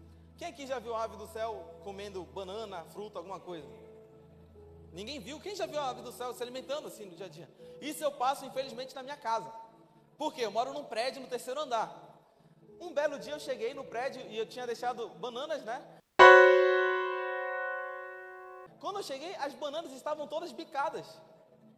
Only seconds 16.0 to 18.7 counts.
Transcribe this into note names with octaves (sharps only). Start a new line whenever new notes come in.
F#4 C5 C#5 F#5 B5 C#6